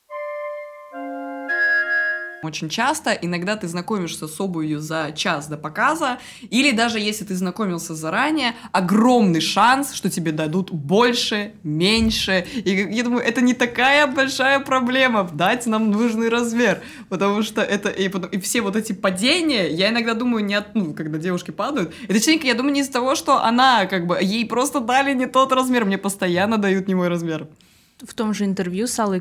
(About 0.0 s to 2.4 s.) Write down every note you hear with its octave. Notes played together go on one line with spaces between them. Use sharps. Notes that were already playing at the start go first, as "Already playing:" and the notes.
D5 C6
C#4 C5 F5
F4 D#5 F5 G#6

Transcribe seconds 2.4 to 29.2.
очень часто. Иногда ты знакомишься с обувью за час до показа, или даже если ты знакомился заранее, огромный шанс, что тебе дадут больше, меньше. И я думаю, это не такая большая проблема, дать нам нужный размер, потому что это и, потом- и все вот эти падения, я иногда думаю, не от, ну, когда девушки падают, это частенько, я думаю, не из-за того, что она, как бы, ей просто дали не тот размер, мне постоянно дают не мой размер. В том же интервью с Аллой